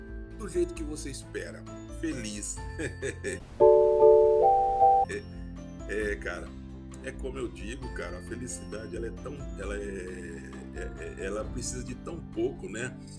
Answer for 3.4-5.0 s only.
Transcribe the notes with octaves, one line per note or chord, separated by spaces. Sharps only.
F#4 A4 D5 A5
F#4 A4 D5 A5
B4 E5 G5
B4 E5 G5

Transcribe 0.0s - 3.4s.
do jeito que você espera, feliz.